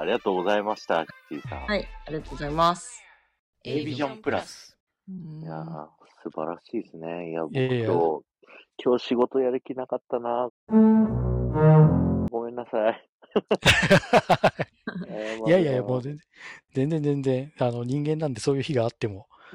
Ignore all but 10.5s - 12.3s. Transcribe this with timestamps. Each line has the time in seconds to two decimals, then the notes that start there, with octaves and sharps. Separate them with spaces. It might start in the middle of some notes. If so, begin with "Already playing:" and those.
10.72 A3
11.08 B1
11.53 D#3
11.90 F1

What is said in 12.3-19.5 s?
ごめんなさい。いやいやいや、もう全然、全然全然、あの、人間なんでそういう日があっても